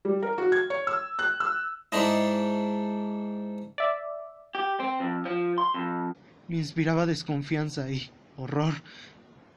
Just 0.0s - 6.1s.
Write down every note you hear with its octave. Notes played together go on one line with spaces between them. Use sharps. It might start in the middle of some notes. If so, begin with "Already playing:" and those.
G3
A#4
F#4
G#6
C#5
E6
F#6
E6
G#2 D4 E4 D#5
D5 E5
G4
C4
F2
F3
C6
F2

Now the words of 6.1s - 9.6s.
Me inspiraba desconfianza y horror.